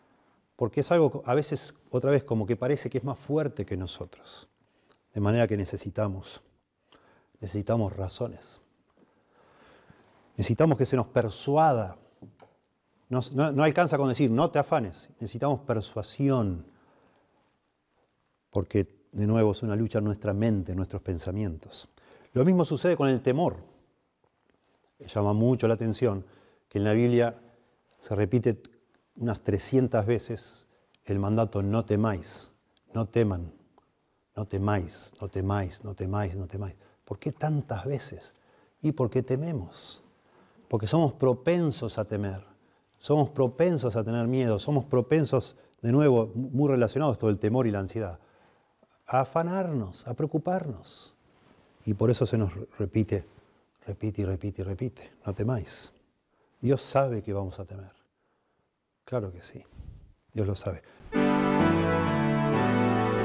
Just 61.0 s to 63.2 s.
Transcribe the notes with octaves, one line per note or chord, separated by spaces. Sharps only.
D3 G3 B3 D4 A4
F#2 E3 A3 E4 B4
D3 A3 E4
A2 G3 B3 F#4 A4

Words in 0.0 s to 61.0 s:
Porque es algo a veces, otra vez, como que parece que es más fuerte que nosotros. De manera que necesitamos, necesitamos razones. Necesitamos que se nos persuada. No, no alcanza con decir, no te afanes. Necesitamos persuasión. Porque, de nuevo, es una lucha en nuestra mente, en nuestros pensamientos. Lo mismo sucede con el temor. Llama mucho la atención que en la Biblia se repite unas 300 veces el mandato no temáis, no teman, no temáis, no temáis, no temáis, no temáis. ¿Por qué tantas veces? ¿Y por qué tememos? Porque somos propensos a temer, somos propensos a tener miedo, somos propensos, de nuevo, muy relacionados todo el temor y la ansiedad, a afanarnos, a preocuparnos. Y por eso se nos repite, repite y repite y repite, no temáis. Dios sabe que vamos a temer. Claro que sí, Dios lo sabe.